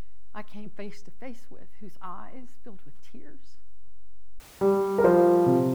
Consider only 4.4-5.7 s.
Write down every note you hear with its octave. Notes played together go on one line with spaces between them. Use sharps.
G3
A#4
F3 C5
C3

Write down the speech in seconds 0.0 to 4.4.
I came face to face with whose eyes filled with tears